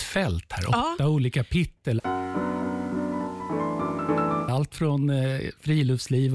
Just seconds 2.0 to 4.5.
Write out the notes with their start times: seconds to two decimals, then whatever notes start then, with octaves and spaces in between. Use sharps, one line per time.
2.04 F#2 F#5
2.34 F#3 B3 D4
2.62 F#2
2.92 F#3 B3 D4
3.12 B5
3.20 F#2 A5
3.40 B5
3.50 E3 A3 D4
3.60 C6
3.79 F#2 D6
3.99 E6
4.09 E3 A3 D4
4.18 E6
4.31 D6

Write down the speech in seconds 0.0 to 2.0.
fält här. Åtta ja. olika kapitel.